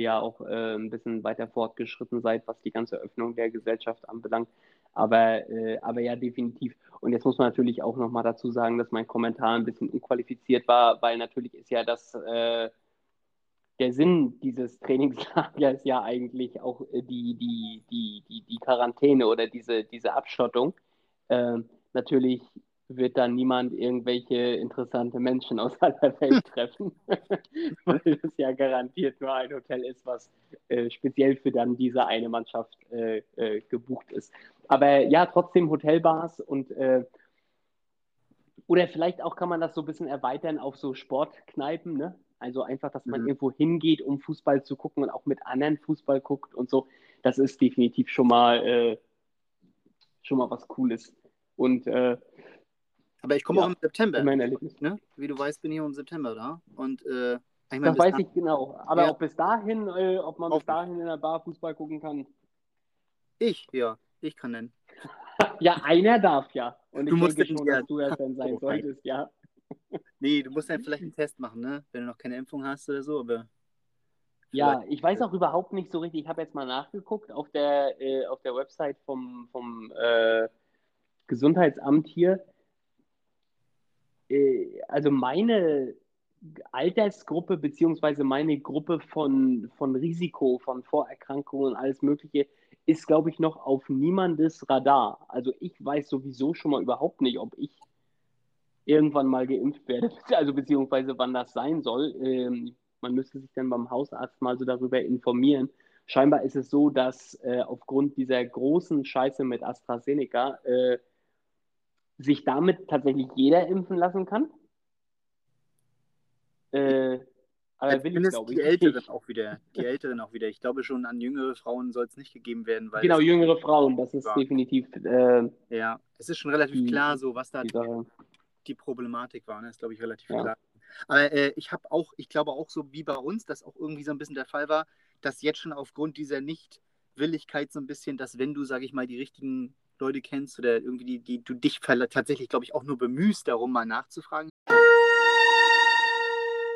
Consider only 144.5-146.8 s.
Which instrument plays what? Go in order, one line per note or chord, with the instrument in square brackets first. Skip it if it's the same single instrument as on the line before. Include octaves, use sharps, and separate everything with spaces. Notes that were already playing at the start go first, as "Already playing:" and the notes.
[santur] A#4 [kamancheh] A#5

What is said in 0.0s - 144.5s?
ja auch äh, ein bisschen weiter fortgeschritten seid, was die ganze Öffnung der Gesellschaft anbelangt. Aber, äh, aber ja, definitiv. Und jetzt muss man natürlich auch nochmal dazu sagen, dass mein Kommentar ein bisschen unqualifiziert war, weil natürlich ist ja das äh, der Sinn dieses Trainingslagers ja eigentlich auch äh, die, die, die, die, die Quarantäne oder diese, diese Abschottung. Ähm, natürlich wird da niemand irgendwelche interessante Menschen aus aller Welt treffen, weil es ja garantiert nur ein Hotel ist, was äh, speziell für dann diese eine Mannschaft äh, äh, gebucht ist. Aber ja, trotzdem Hotelbars und äh, oder vielleicht auch kann man das so ein bisschen erweitern auf so Sportkneipen, ne? Also einfach, dass man mhm. irgendwo hingeht, um Fußball zu gucken und auch mit anderen Fußball guckt und so. Das ist definitiv schon mal, äh, schon mal was Cooles. Und äh, aber ich komme ja, auch im September. Mein Erlebnis. Ne? Wie du weißt, bin ich auch im September da. Und äh, ich mein, das weiß ich genau. Aber ja. ob bis dahin, äh, ob man bis dahin in der Bar Fußball gucken kann. Ich, ja, ich kann nennen. ja, einer darf ja. Und Du ich musst denke den- schon, ja. dass du das dann sein Oh, solltest, ja. Nee, du musst dann vielleicht einen Test machen, ne? Wenn du noch keine Impfung hast oder so, aber. Ja, ich weiß auch überhaupt nicht so richtig. Ich habe jetzt mal nachgeguckt auf der, äh, auf der Website vom, vom äh, Gesundheitsamt hier. Äh, also meine Altersgruppe beziehungsweise meine Gruppe von, von Risiko, von Vorerkrankungen und alles Mögliche ist, glaube ich, noch auf niemandes Radar. Also ich weiß sowieso schon mal überhaupt nicht, ob ich irgendwann mal geimpft werde, also beziehungsweise wann das sein soll. Ähm, man müsste sich dann beim Hausarzt mal so darüber informieren. Scheinbar ist es so, dass äh, aufgrund dieser großen Scheiße mit AstraZeneca äh, sich damit tatsächlich jeder impfen lassen kann. Äh, aber will ich, glaube die ich. Älteren auch wieder. Die Älteren auch wieder. Ich glaube schon, an jüngere Frauen soll es nicht gegeben werden, weil Genau, jüngere Frauen, das ist Ja. definitiv äh, ja, es ist schon relativ Die- klar, so was da die Problematik war. Ne? ist, glaube ich, relativ Ja. klar. Aber äh, ich habe auch, ich glaube auch so wie bei uns, dass auch irgendwie so ein bisschen der Fall war, dass jetzt schon aufgrund dieser Nichtwilligkeit so ein bisschen, dass wenn du, sage ich mal, die richtigen Leute kennst oder irgendwie die, die du dich tatsächlich, glaube ich, auch nur bemühst, darum mal nachzufragen